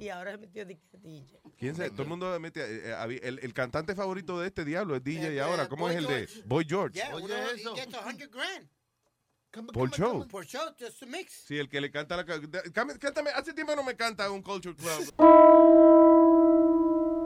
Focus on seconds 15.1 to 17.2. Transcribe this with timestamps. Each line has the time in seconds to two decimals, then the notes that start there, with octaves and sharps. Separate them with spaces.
15.19 D#4 E4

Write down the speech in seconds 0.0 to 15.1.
Y ahora se metió de DJ. ¿Quién se, todo el mundo mete, eh, eh, el, el cantante favorito de este diablo es DJ Eh, ahora. eh, ¿Cómo Boy es el de George. Boy George? Yeah, uno, he gets 100 grand. Por show. Por show, just to mix. Sí, el que le canta la... ca- Cántame, cántame, hace tiempo no me canta un Culture Club.